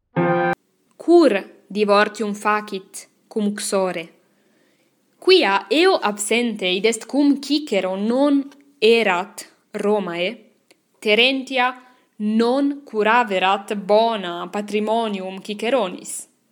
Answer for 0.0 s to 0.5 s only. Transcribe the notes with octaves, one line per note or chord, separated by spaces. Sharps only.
F3 B3 F4 C5 G5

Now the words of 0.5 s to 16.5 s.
Cur divortium facit cum uxore. Quia eo absente id est cum Cicero non erat Romae, Terentia non curaverat bona patrimonium Ciceronis,